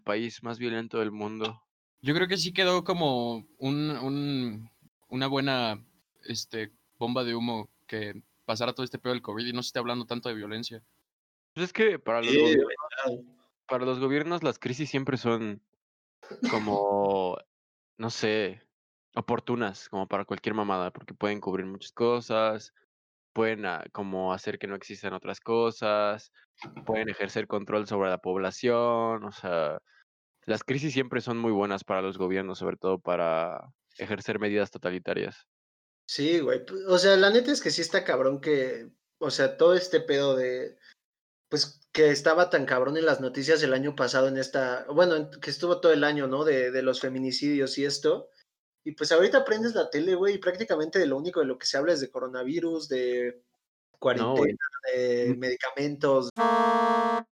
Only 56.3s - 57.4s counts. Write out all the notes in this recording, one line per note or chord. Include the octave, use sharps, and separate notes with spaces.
A3 A#3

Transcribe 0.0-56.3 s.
país más violento del mundo. Yo creo que sí quedó como un, un- una buena este, bomba de humo que pasara todo este pedo del COVID y no se esté hablando tanto de violencia. Pues es que para los, Sí, gobiernos, para los gobiernos las crisis siempre son como, no sé, oportunas, como para cualquier mamada, porque pueden cubrir muchas cosas, pueden ah, como hacer que no existan otras cosas, pueden ejercer control sobre la población, o sea, las crisis siempre son muy buenas para los gobiernos, sobre todo para ejercer medidas totalitarias. Sí, güey. p- O sea, la neta es que sí está cabrón que, o sea, todo este pedo de, pues, que estaba tan cabrón en las noticias el año pasado en esta, bueno, en- que estuvo todo el año, ¿no? De, de los feminicidios y esto. Y pues ahorita prendes la tele, güey, y prácticamente de lo único de lo que se habla es de coronavirus, de cuarentena, de medicamentos,